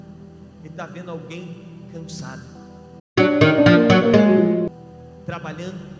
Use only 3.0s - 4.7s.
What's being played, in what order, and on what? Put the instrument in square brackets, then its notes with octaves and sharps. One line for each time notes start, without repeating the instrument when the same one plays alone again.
[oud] F#3 [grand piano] D4
[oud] D#3 [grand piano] D#4
[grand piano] D4
[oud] F3
[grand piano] A#3
[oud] F#3
[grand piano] A#3
[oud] G#3
[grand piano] F#3
F3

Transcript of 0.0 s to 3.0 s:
Ele está vendo alguém cansado,